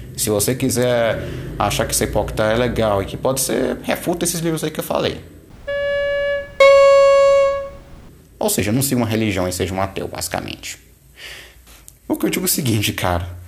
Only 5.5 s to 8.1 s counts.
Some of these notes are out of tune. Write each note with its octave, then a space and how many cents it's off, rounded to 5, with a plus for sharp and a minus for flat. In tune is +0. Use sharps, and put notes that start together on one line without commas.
C#5 +45
C#5 +0